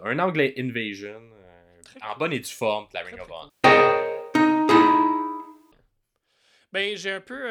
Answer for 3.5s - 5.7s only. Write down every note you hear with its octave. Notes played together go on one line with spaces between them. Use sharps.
G#4 A#4 C5 C#5 D#5 G5
D#4
D#4 E4 G#4